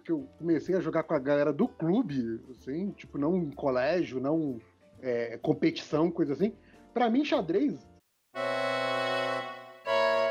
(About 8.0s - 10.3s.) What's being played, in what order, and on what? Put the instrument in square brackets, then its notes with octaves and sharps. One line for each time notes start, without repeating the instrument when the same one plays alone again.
[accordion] B2 C4 E5 [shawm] F#4 [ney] C#5
[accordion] A#2 A#4 [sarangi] C#5 [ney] E5 [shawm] B5